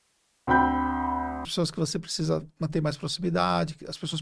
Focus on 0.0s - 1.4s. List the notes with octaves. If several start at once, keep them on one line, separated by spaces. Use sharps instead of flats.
D2 C4 G5 B5 G6